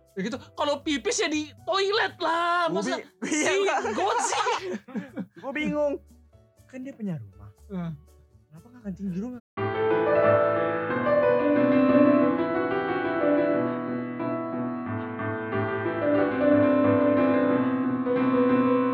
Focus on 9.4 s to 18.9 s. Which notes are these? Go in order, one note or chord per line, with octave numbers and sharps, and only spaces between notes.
A2 G4
A4
E3 B4
D5
E5
A2 D5
E3
B2 C5
D5
B2 B4
D4
B2 C4
C4
B2 D4
E4
E3
E4
E3 F#4
G4
E3 F#4
E4
E3 D4
E4
B2
B2
B2 E4
B2
A2
A2
A2 G4
G4
E3 E4
D4
G4
E3 F#4
C4
D4
A2
C4
A2 B3
D4
E3 C4
C4
B2
B2
B3
B2 C4
B3
B2 C4
B3